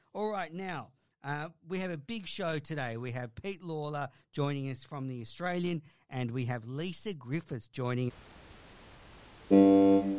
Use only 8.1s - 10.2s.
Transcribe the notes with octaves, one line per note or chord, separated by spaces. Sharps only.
G2